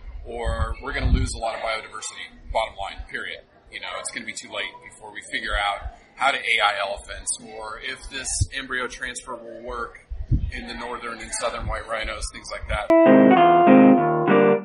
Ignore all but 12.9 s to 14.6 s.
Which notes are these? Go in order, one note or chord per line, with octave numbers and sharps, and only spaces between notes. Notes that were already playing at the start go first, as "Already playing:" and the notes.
Already playing: E4
C3 D#3 G#3 C4
F#4
E2 F4
C3 D#3 G#3 C4
D#2
D3 G3 A#3 D4